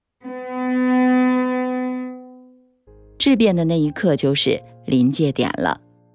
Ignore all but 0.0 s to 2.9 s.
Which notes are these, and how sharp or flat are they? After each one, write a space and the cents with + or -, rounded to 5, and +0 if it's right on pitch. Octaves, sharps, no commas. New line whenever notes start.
B3 +40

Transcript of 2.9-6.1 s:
质变的那一刻就是临界点了。